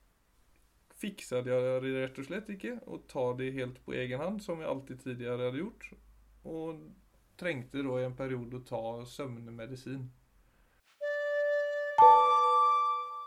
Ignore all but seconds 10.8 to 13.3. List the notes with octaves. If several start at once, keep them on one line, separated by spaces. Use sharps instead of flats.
D5
B4 A5 D6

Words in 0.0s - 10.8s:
fikset jeg det rett og slett ikke. Og ta det helt på egen hånd, som jeg alltid tidligere hadde gjort. Og trengte da i en periode å ta søvnmedisin.